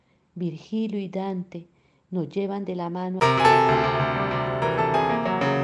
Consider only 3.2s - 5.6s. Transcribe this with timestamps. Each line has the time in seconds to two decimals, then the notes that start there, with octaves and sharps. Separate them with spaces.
3.21 C3 A#4 A#5
3.37 C3 G#5
3.45 A4 A5
3.52 C3
3.68 D2
3.84 C3
3.99 D2
4.16 G3
4.31 C3
4.47 C3
4.62 E3 A#4 A#5
4.78 E3 A4 A5
4.94 C3 G#4 G#5
5.10 A#3
5.25 F#3
5.41 C#3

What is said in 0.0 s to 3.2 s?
Virgilio y Dante nos llevan de la mano